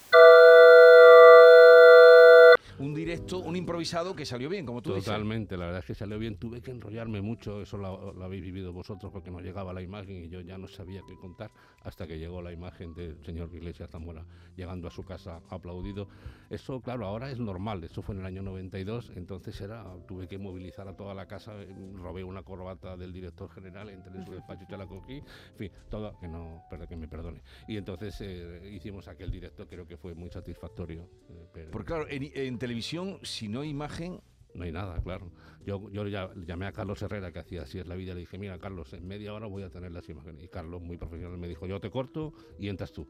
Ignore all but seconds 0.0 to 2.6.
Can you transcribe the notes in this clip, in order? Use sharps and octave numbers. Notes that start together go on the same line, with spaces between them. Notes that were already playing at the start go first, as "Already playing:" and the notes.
B4 E5 D6 F6